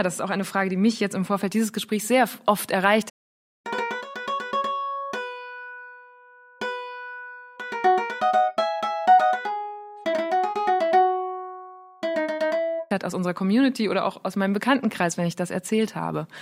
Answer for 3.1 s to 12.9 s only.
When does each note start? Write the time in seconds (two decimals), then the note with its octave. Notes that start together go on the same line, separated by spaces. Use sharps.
3.66 A#4
3.72 B4
3.78 A#4
3.91 B4
4.03 C#5
4.16 B4
4.28 C#5
4.40 B4
4.53 C#5
4.64 C#5
5.13 B4
6.61 B4
7.60 B4
7.72 A#4
7.84 F#4
7.98 A#4
8.10 B4
8.21 D#5 F#5
8.33 D#5 F#5
8.58 E5 G#5
8.83 E5 G#5
9.07 F#5 A#5
9.19 D#5 F#5
9.33 B4
9.45 G#4
10.06 E4
10.15 D#4
10.18 E4
10.31 F#4
10.43 G#4
10.56 G#4
10.67 F#4
10.80 E4
10.93 F#4
12.03 E4
12.16 D#4
12.28 D#4
12.41 D#4
12.52 E4